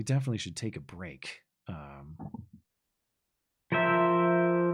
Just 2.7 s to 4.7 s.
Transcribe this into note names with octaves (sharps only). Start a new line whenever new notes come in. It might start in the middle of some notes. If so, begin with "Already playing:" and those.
F3 A#4 C5 E5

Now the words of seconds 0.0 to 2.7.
definitely should take a break. Um,